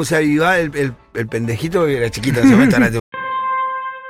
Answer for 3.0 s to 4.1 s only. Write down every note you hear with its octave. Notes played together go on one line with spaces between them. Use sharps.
C5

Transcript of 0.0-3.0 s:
se avivaba el, el, el pendejito, que era chiquito en ese momento, ahora